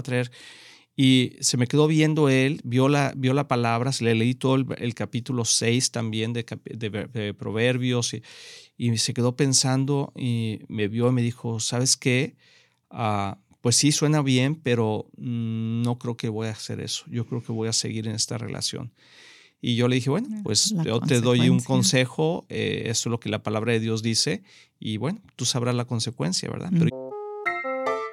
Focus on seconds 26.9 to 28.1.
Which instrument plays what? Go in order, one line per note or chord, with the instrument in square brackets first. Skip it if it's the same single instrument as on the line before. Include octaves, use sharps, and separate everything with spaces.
[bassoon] C3
G#4
[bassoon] F4 [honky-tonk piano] E6 A#6 C7
[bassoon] C4
[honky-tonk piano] A4 E5 D6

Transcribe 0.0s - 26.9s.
traer... Y se me quedó viendo él, vio la, vio la palabra, le leí todo el, capítulo 6 también de, de, Proverbios y, y, se quedó pensando y me vio y me dijo, ¿sabes qué? Ah, pues sí, suena bien, pero mm, no creo que voy a hacer eso. Yo creo que voy a seguir en esta relación. Y yo le dije, bueno, pues yo te doy un consejo, eh, eso es lo que la palabra de Dios dice, y bueno, tú sabrás la consecuencia, ¿verdad? Pero